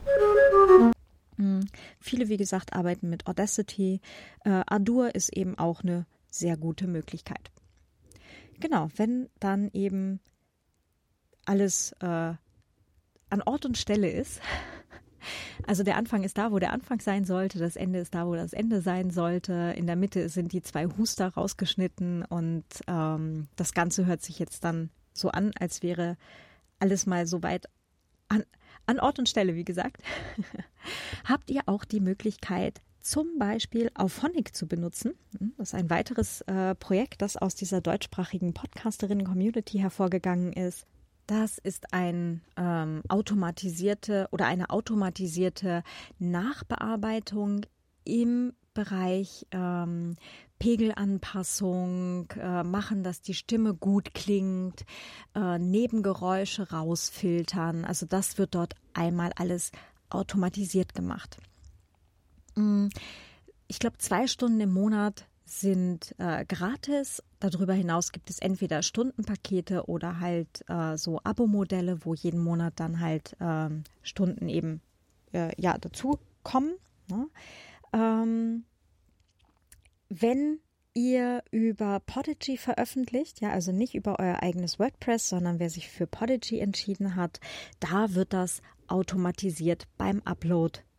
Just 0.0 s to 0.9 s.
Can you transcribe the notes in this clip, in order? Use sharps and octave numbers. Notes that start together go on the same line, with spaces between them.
C#5
G#4
C#5
G4
F#4
A#3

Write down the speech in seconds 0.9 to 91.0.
Mhm. Viele, wie gesagt, arbeiten mit Audacity. Äh, Adur ist eben auch eine sehr gute Möglichkeit. Genau, wenn dann eben alles äh, an Ort und Stelle ist, also der Anfang ist da, wo der Anfang sein sollte, das Ende ist da, wo das Ende sein sollte. In der Mitte sind die zwei Huster rausgeschnitten und ähm, das Ganze hört sich jetzt dann so an, als wäre alles mal so weit an, an Ort und Stelle, wie gesagt. Habt ihr auch die Möglichkeit, zum Beispiel Auphonic zu benutzen. Hm, das ist ein weiteres äh, Projekt, das aus dieser deutschsprachigen Podcasterinnen-Community hervorgegangen ist. Das ist ein ähm, automatisierte oder eine automatisierte Nachbearbeitung im Bereich ähm, Pegelanpassung, äh, machen, dass die Stimme gut klingt, äh, Nebengeräusche rausfiltern. Also das wird dort einmal alles automatisiert gemacht. Mm, ich glaube, zwei Stunden im Monat sind äh, gratis. Darüber hinaus gibt es entweder Stundenpakete oder halt äh, so Abo-Modelle, wo jeden Monat dann halt äh, Stunden eben äh, ja dazu kommen. Ne? Ähm, wenn ihr über Podigy veröffentlicht, ja, also nicht über euer eigenes WordPress, sondern wer sich für Podigy entschieden hat, da wird das automatisiert beim Upload